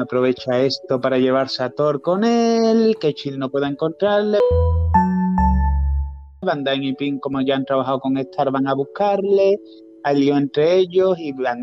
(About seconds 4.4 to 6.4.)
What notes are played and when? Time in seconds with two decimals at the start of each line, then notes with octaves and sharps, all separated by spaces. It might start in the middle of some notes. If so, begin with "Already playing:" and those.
Already playing: B4
4.51 E2
4.94 F#3 A5
5.38 C#2 A5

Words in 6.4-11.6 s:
Van Dyne y Pink como ya han trabajado con Star van a buscarle, hay lío entre ellos y Van